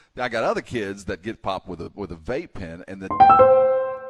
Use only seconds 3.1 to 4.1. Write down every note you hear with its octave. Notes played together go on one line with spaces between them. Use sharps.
C6
G5
E6
C5